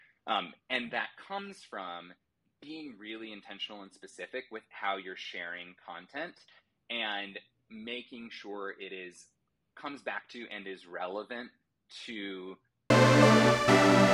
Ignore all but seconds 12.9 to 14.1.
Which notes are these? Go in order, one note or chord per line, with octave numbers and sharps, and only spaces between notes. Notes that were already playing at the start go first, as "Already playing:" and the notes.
Already playing: B2 A3 D4 C5
D5
B2 G3 D4 E5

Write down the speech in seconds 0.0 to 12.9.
Um, and that comes from being really intentional and specific with how you're sharing content and making sure it is comes back to and is relevant to